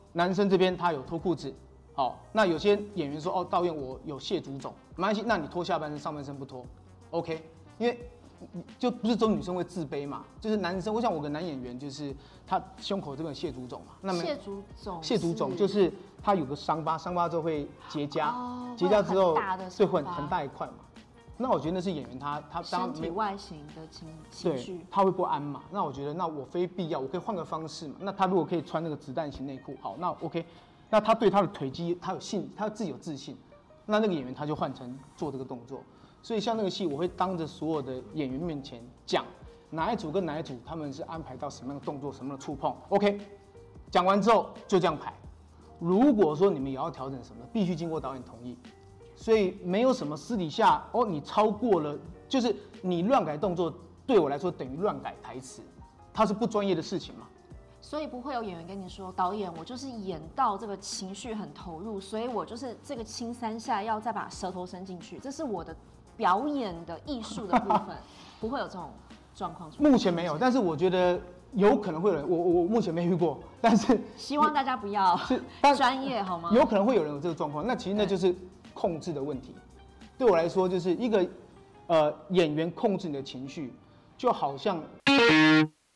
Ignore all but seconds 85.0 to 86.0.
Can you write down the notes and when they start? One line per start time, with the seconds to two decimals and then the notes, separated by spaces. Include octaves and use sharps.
85.08 C#4
85.18 A#3
85.29 D#3